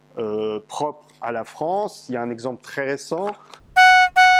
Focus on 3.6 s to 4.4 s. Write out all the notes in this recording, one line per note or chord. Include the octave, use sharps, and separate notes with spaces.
F#5
F#5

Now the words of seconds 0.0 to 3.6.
euh, propre à la France. Il y a un exemple très récent